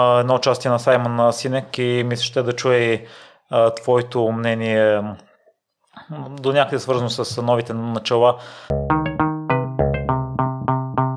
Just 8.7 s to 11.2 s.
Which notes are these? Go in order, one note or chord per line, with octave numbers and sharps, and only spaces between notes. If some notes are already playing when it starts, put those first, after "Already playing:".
Already playing: C#2
D#3
C#5
D#3
C3 B4
C#2
C5
C3
C3
C3
C3